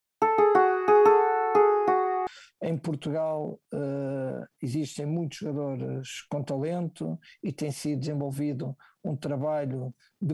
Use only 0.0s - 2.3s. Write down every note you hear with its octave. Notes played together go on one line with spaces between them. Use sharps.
A4
G#4
F#4
G#4
A4
G#4
F#4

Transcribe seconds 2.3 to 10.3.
em Portugal uh, existem muitos jogadores com talento e tem sido desenvolvido um trabalho de